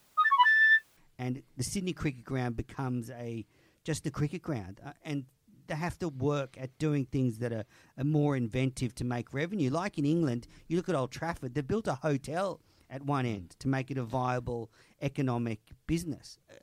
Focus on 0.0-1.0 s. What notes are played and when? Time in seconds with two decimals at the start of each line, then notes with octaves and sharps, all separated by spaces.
0.17 D#6
0.24 A6
0.31 C#6
0.38 B5
0.44 A6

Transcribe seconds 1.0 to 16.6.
and the Sydney Cricket Ground becomes a just a cricket ground, uh, and they have to work at doing things that are, are more inventive to make revenue. Like in England, you look at Old Trafford; they built a hotel at one end to make it a viable economic business.